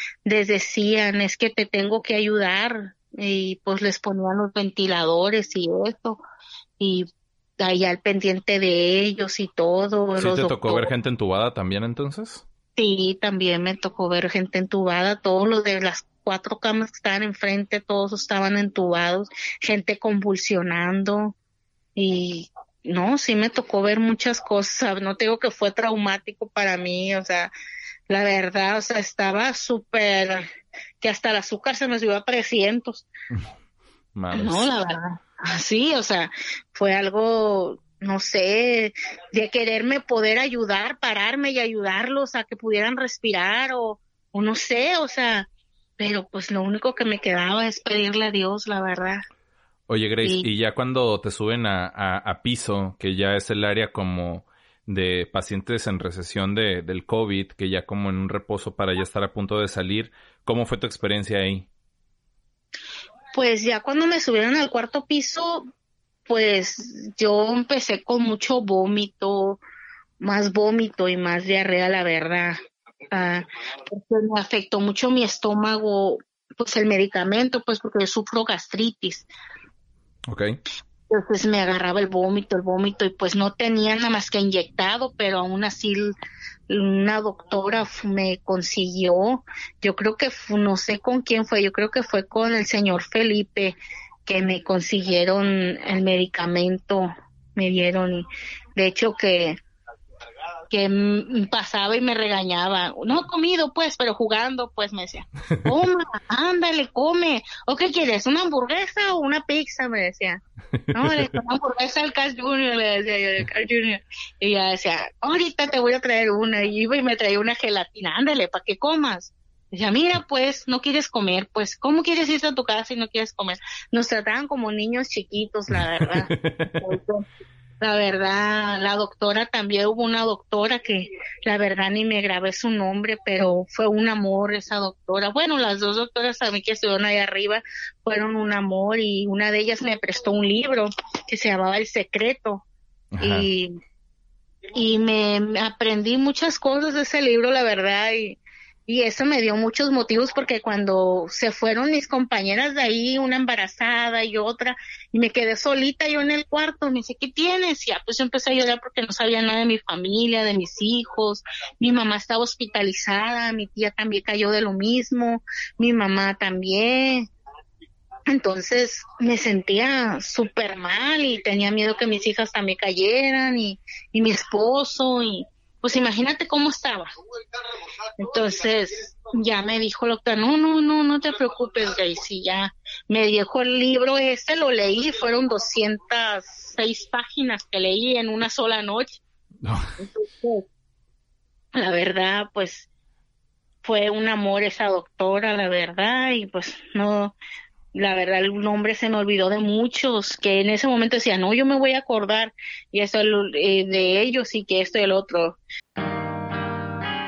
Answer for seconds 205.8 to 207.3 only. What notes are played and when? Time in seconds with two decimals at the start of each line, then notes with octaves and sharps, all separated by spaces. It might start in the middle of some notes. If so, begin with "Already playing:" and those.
205.97 G2 D#3 G3 A#3
206.49 G2 D#3 G3 A#3
207.01 G3 C#4 G#4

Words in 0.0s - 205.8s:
les decían, es que te tengo que ayudar y pues les ponían los ventiladores y esto y ahí al pendiente de ellos y todo. ¿Sí te tocó ver gente entubada también entonces? Sí, también me tocó ver gente entubada, todos los de las cuatro camas que estaban enfrente, todos estaban entubados, gente convulsionando y no, sí me tocó ver muchas cosas, no tengo que fue traumático para mí, o sea, la verdad, o sea, estaba súper, que hasta el azúcar se me subió a 300. No, la verdad. Sí, o sea, fue algo, no sé, de quererme poder ayudar, pararme y ayudarlos a que pudieran respirar o, o no sé, o sea, pero pues lo único que me quedaba es pedirle a Dios, la verdad. Oye, Grace, y ya cuando te suben a, a, piso, que ya es el área como de pacientes en recesión de, del COVID, que ya como en un reposo para ya estar a punto de salir, ¿cómo fue tu experiencia ahí? Pues ya cuando me subieron al cuarto piso, pues yo empecé con mucho vómito, más vómito y más diarrea, la verdad. Ah, porque me afectó mucho mi estómago, pues el medicamento, pues porque yo sufro gastritis. Ok. Entonces me agarraba el vómito, el vómito, y pues no tenía nada más que inyectado, pero aún así una doctora me consiguió, yo creo que no sé con quién fue, yo creo que fue con el señor Felipe que me consiguieron el medicamento, me dieron, de hecho que que pasaba y me regañaba. No he comido, pues, pero jugando, pues, me decía, toma, ándale, come. ¿O qué quieres? ¿Una hamburguesa o una pizza? Me decía. No, le una hamburguesa al Carl Jr., le decía yo, al Carl Jr. Y ella decía, ahorita te voy a traer una. Y iba y me traía una gelatina, ándale, para que comas. Decía, mira, pues, no quieres comer, pues, ¿cómo quieres irte a tu casa si no quieres comer? Nos trataban como niños chiquitos, la verdad. La verdad, la doctora también hubo una doctora que la verdad ni me grabé su nombre, pero fue un amor esa doctora. Bueno, las dos doctoras también que estuvieron ahí arriba fueron un amor y una de ellas me prestó un libro que se llamaba El Secreto y y me, me aprendí muchas cosas de ese libro, la verdad, y y eso me dio muchos motivos porque cuando se fueron mis compañeras de ahí, una embarazada y otra, y me quedé solita yo en el cuarto, me dice, ¿qué tienes? Y ya pues yo empecé a llorar porque no sabía nada de mi familia, de mis hijos, mi mamá estaba hospitalizada, mi tía también cayó de lo mismo, mi mamá también. Entonces me sentía súper mal y tenía miedo que mis hijas también cayeran y, y mi esposo y, pues imagínate cómo estaba. Entonces, ya me dijo el doctor, no, no, no, no te preocupes, Gracie, ya me dijo el libro este, lo leí, fueron 206 páginas que leí en una sola noche. la verdad, pues, fue un amor esa doctora, la verdad, y pues no, la verdad el nombre se me olvidó de muchos que en ese momento decían, no, yo me voy a acordar y eso eh, de ellos y que esto y el otro.